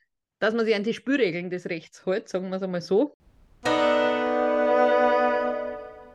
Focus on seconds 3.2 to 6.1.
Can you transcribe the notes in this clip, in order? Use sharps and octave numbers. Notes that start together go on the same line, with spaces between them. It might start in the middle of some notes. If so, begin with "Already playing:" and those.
B3 D4 D#4 A4